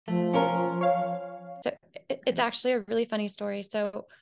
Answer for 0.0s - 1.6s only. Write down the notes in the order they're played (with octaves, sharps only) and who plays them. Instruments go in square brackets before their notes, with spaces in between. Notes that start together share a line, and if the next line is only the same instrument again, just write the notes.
[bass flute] F3 [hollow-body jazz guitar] A3
[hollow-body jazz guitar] C#4 F4 A#4
[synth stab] C#5 F5